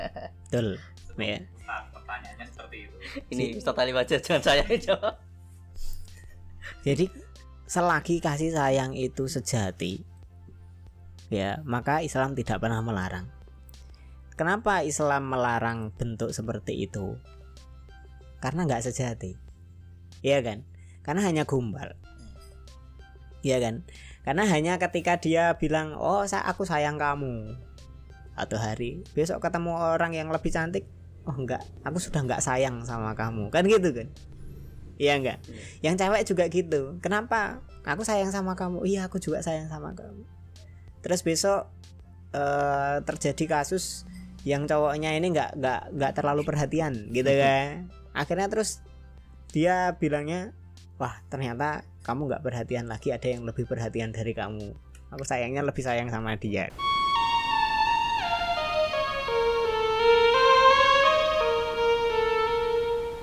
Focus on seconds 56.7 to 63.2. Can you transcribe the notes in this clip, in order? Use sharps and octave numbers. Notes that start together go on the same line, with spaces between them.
C#6
A#5
A5
A#5
F5
D#5
C#5
A#4
A4
A#4
C5
C#5
D#5
A#4
A#4
A4
A#4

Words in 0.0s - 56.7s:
Betul. Ya. Pertanyaannya seperti itu ini Ustaz Ali aja jangan saya jawab Jadi selagi kasih sayang itu sejati, ya maka Islam tidak pernah melarang. Kenapa Islam melarang bentuk seperti itu? Karena nggak sejati, iya kan? Karena hanya gombal, iya kan? Karena hanya ketika dia bilang, oh saya aku sayang kamu, atau hari besok ketemu orang yang lebih cantik, oh enggak, aku sudah nggak sayang sama kamu, kan gitu kan? Iya enggak? Yang cewek juga gitu. Kenapa? Aku sayang sama kamu. Iya, aku juga sayang sama kamu. Terus besok eh, terjadi kasus yang cowoknya ini nggak nggak nggak terlalu perhatian, gitu kan? Akhirnya terus dia bilangnya, wah ternyata kamu nggak perhatian lagi. Ada yang lebih perhatian dari kamu. Aku sayangnya lebih sayang sama dia.